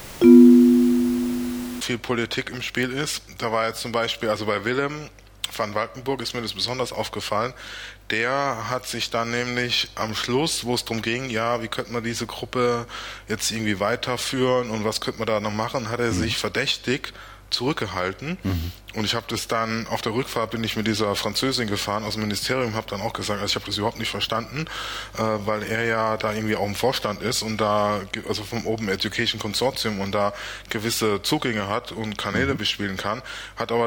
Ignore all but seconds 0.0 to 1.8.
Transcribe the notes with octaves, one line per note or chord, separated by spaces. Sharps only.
B3 F4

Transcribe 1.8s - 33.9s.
viel Politik im Spiel ist. Da war jetzt zum Beispiel, also bei Willem van Walkenburg ist mir das besonders aufgefallen. Der hat sich dann nämlich am Schluss, wo es darum ging, ja, wie könnte man diese Gruppe jetzt irgendwie weiterführen und was könnte man da noch machen, hat er mhm. sich verdächtig zurückgehalten. Mhm. Und ich habe das dann, auf der Rückfahrt bin ich mit dieser Französin gefahren aus dem Ministerium, habe dann auch gesagt, also ich habe das überhaupt nicht verstanden, äh, weil er ja da irgendwie auch im Vorstand ist und da, also vom Open Education Consortium und da gewisse Zugänge hat und Kanäle mhm. bespielen kann, hat aber